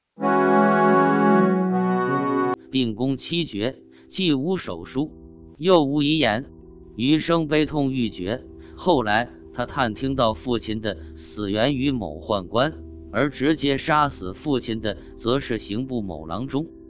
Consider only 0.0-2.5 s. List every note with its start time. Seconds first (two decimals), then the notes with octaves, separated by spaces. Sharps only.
0.19 E3 G#3 C#4 F#4
0.57 G#3
0.94 G#3
1.32 F#3
1.70 B2 B3 F#4
2.08 C#3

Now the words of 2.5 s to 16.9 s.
病宫凄绝，既无手书，又无遗言。余生悲痛欲绝。后来，他探听到父亲的死源于某宦官，而直接杀死父亲的则是刑部某郎中。